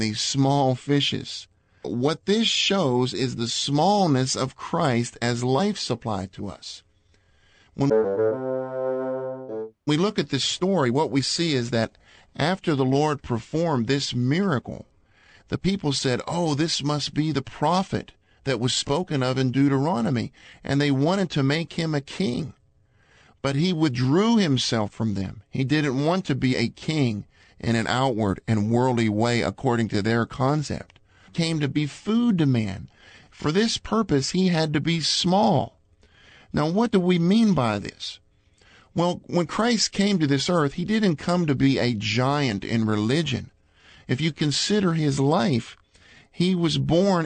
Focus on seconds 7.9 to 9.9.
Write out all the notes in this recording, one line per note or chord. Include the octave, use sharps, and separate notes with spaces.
A2
G2
A2
C3
A2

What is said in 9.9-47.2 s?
we look at this story, what we see is that after the Lord performed this miracle, the people said, Oh, this must be the prophet that was spoken of in Deuteronomy, and they wanted to make him a king. But he withdrew himself from them. He didn't want to be a king in an outward and worldly way according to their concept. Came to be food to man. For this purpose, he had to be small. Now, what do we mean by this? Well, when Christ came to this earth, he didn't come to be a giant in religion. If you consider his life, he was born